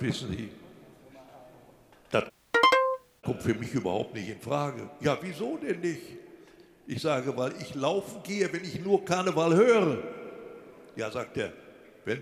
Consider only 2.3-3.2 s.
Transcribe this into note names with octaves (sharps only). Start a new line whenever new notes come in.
A#4
C6
C5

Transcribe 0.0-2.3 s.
wissen Sie, das